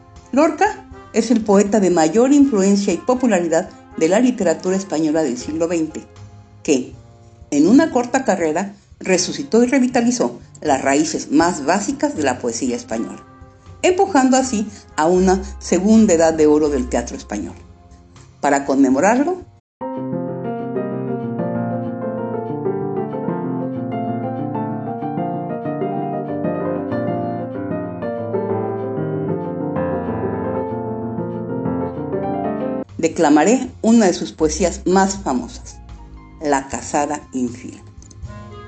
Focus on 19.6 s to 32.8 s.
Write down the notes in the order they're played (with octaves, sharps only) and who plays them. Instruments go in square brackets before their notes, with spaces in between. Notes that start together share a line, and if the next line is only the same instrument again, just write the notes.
[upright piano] C4 A#5
C3
F3
C3
A#3
C3
G3 D#5
C3
A#3
A#2
F3 D5
A#2
C4
A#2
A3 C5
A#2 A#4
A#3 A4
D3
G3 G4
D3
A3 G4
C4 A4
A#4
F3 C5
C3
C4
A#2
A3 F5
A#2
C4 G5
D3
A3 A5
D3
A#3 G5
D3 G5
F3 F5
D3
A#3 D#5
D3 D#5
G3 F5
G5
D3
F5
A#3 D#5
G2 D5
F3 D#5
D#5
G2
C5
C4 D5
A#2 D5
F3 F5
A#2
C4
G2
F3 D#5
G2
A#3 D5
A2
G3 A4
A2 G4
G3
C4
D#3
G2
F3 A4
C4
D3 A#4
F2 C5
A#3 G4
A2 A4
G3
A4
A2
C5
C4 A4
A#2
A3
A#2
F3 A#4
A3
C3 A#4
F2 A4
C4 A4
D3 A#4
G3 D5
G5
D3
F5
A3 D#5
C4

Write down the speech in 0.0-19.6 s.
Lorca es el poeta de mayor influencia y popularidad de la literatura española del siglo XX, que, en una corta carrera, resucitó y revitalizó las raíces más básicas de la poesía española. empujando así a una segunda edad de oro del teatro español. Para conmemorarlo,